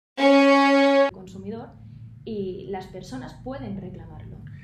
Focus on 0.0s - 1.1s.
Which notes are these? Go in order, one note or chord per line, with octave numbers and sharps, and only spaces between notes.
C#4